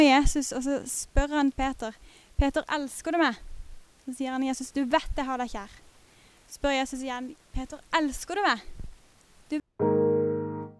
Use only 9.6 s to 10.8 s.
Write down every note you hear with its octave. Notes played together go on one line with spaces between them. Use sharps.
G#2 D#3 A#3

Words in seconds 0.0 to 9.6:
Jesus og så spør han Peter 'Peter, elsker du meg?' Så sier han Jesus, 'Du vet jeg har deg kjær'. Spør Jesus igjen, 'Peter, elsker du meg?' 'Du